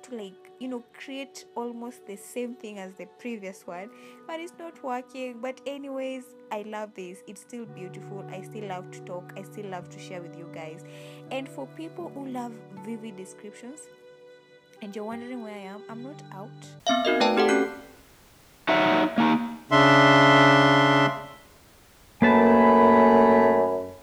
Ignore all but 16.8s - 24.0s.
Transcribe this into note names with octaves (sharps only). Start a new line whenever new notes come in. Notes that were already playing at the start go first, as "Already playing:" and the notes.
B3 C4 E5 F5
D#4 F#4 A#4 D#5
A3 B4 D5 G5 A5
C4 G4 A4 F#5
C#4 F#4 F#6 C7
F#3 D#4 E5 F#5
A#3 D#4
C#3 D4 E5 C6
F#2 A3 A#3 B4 G#5 A5 B5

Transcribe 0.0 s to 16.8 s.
to like, you know, create almost the same thing as the previous one, but it's not working. But anyways, I love this. It's still beautiful. I still love to talk. I still love to share with you guys. And for people who love vivid descriptions, and you're wondering where I am, I'm not out